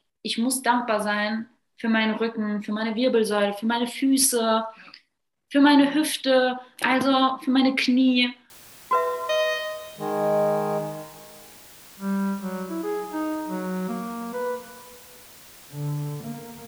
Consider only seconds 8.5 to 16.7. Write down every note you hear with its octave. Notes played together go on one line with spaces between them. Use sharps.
F#4 B4 E5
D#5
D#3 G#3
G3
F#3
E4
G#4
D#4
F#3
A#3
B4
D3
A#3